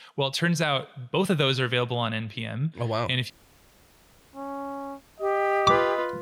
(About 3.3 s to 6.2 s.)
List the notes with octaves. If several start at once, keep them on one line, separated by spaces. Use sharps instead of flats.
C#4
G4 D#5
F4 B4 D6